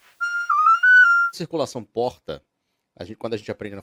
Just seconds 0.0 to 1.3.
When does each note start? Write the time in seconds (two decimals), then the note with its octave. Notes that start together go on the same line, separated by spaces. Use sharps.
0.21 F6
0.50 D6
0.58 D#6
0.66 E6
0.74 F6
0.83 F#6
1.03 F6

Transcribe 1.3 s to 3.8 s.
circulação porta, a gente, quando a gente aprende na